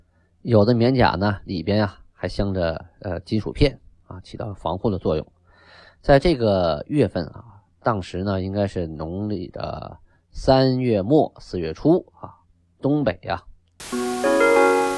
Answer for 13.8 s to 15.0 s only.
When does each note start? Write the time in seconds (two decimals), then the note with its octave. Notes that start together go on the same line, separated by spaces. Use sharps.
13.92 B3 F#4
14.24 C#4 E4 G#4 C#5
14.40 A#4
14.56 C#4 F#4 G#5